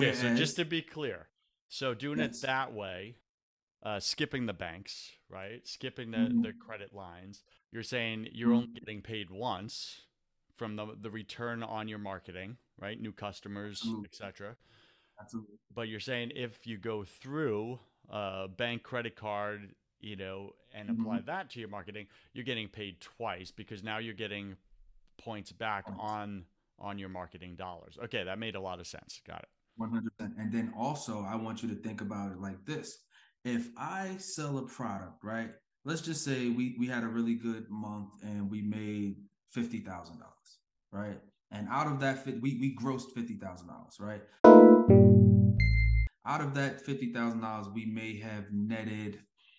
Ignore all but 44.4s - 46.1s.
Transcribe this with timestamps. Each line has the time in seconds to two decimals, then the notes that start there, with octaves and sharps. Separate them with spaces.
44.44 A3 A#3 D#4 F4 B4 E5
44.88 G2 A#2 G3
45.57 A1 C7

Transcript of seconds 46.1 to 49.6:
Out of that fifty thousand dollars, we may have netted,